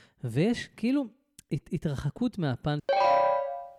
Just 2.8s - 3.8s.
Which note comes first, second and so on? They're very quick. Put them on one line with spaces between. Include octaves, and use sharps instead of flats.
C#5 G5 D5 B5 F5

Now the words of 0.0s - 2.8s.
ויש כאילו התרחקות מהפן